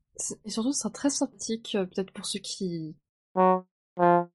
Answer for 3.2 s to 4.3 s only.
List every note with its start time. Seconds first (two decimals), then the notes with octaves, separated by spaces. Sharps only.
3.36 F#3
3.99 F3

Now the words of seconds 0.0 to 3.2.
Et surtout, c'est très sympathique, euh, peut-être pour ceux qui